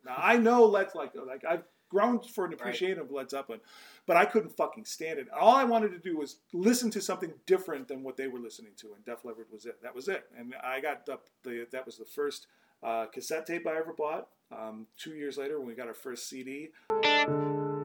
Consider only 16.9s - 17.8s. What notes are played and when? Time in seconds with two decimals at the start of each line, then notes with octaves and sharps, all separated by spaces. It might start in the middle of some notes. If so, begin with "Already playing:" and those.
Already playing: G#3 A4
17.05 D4
17.28 D3